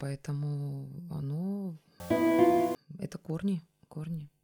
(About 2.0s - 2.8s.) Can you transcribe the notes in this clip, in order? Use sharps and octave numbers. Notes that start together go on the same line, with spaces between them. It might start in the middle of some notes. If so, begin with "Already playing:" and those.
Already playing: F2
B3 E4
F#3 F4